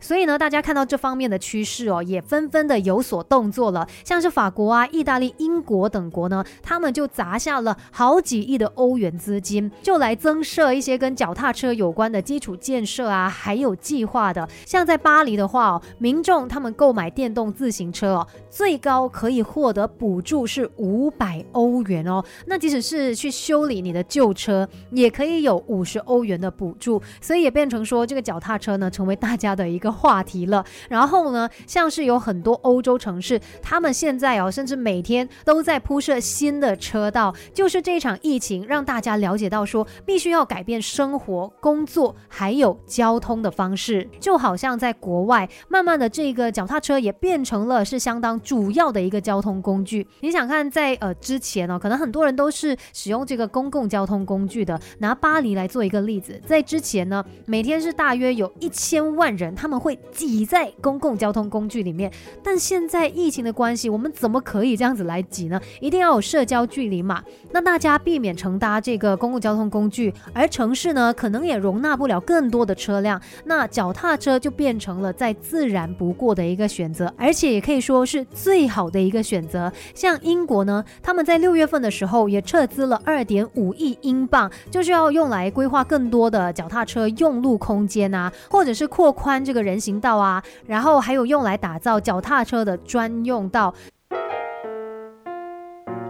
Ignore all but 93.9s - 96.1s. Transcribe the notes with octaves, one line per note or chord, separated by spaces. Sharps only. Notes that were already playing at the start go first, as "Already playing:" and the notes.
F#4 G#4 A#4 E5
A#4 D#5 F5 G5 G#5
A3
F4
A#2 F#3 F4